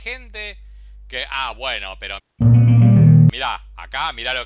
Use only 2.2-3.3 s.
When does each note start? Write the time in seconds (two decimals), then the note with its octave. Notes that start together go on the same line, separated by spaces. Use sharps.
2.40 A#2 A#3
2.54 B3
2.68 A#3
2.82 G3
2.96 D#3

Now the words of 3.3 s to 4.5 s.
mirá, acá mirá lo